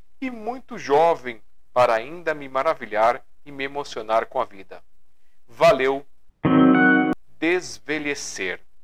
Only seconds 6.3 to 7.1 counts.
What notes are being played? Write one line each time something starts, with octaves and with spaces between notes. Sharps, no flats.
D#3 F#3 C4
F#5